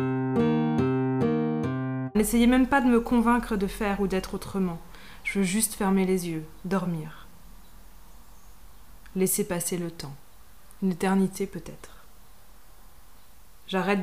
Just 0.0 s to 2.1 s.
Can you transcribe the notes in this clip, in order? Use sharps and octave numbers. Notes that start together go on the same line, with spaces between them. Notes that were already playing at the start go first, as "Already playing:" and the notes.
Already playing: C3
D#3 A#3
C3
D#3 A#3
C3